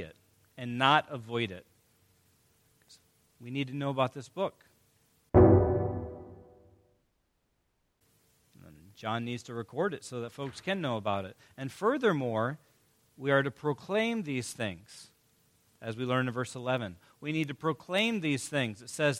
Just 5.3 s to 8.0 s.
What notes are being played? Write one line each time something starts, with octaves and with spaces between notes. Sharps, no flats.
E2 G2 B2 E3 G3 B3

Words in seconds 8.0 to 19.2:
And John needs to record it so that folks can know about it. And furthermore, we are to proclaim these things, as we learn in verse 11. We need to proclaim these things. It says